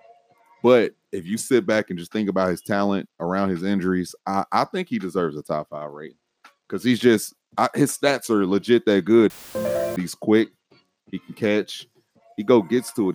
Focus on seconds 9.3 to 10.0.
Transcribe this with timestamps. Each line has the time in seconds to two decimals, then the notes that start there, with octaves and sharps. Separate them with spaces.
9.55 A2 F3 C5
9.65 D5
9.75 E5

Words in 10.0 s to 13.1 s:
He's quick, he can catch, he go gets to it.